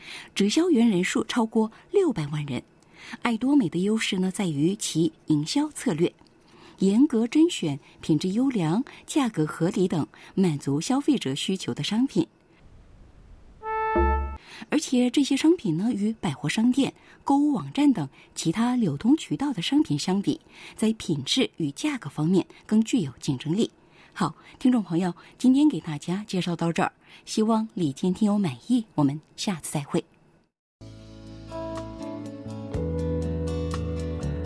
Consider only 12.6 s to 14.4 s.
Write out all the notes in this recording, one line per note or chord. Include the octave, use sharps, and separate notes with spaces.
A4
C#2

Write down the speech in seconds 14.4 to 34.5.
而且这些商品呢与百货商店、购物网站等其他流通渠道的商品相比，在品质与价格方面更具有竞争力。好，听众朋友，今天给大家介绍到这儿，希望李健听友满意，我们下次再会。